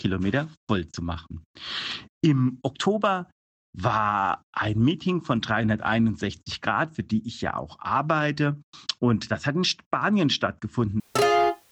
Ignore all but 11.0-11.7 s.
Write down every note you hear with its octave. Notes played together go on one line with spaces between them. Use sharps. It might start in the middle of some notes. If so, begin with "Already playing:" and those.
F4 G#4 A4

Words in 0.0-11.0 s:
Kilometer voll zu machen. Im Oktober war ein Meeting von 361 Grad, für die ich ja auch arbeite. Und das hat in Spanien stattgefunden.